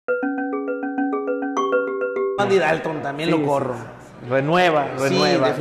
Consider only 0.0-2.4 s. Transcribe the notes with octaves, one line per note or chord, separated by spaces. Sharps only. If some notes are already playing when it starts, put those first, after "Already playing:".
B4
C#4
C#4
G#4
B4
C#4
C#4
G#4
B4
C#4
G4 C#6
B4
G4
B4
G4